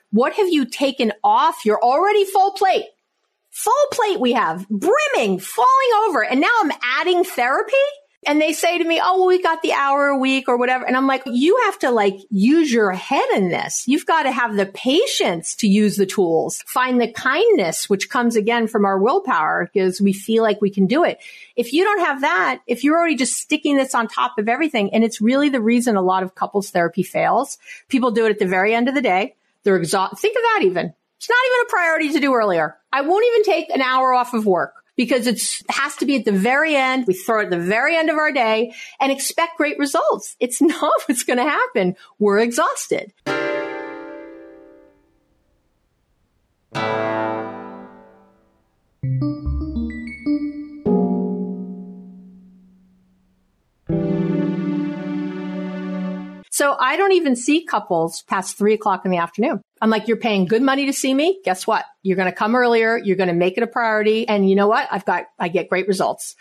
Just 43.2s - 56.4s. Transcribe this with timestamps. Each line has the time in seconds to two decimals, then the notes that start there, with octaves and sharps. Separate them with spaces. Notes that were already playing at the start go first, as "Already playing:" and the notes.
43.26 D4 E4 G4 G#4 A#4 C5
46.75 A2 G3 B3 E4
49.03 C3
49.22 D4
49.46 C#2
49.61 D#4
49.76 A#3
49.90 B6
50.07 C#7
50.26 D4
50.86 F#3 G3 A#3 B3 G#4
53.89 E3 F#3 G3 D4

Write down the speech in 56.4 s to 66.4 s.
So I don't even see couples past three o'clock in the afternoon. I'm like, you're paying good money to see me. Guess what? You're going to come earlier. You're going to make it a priority. And you know what? I've got, I get great results.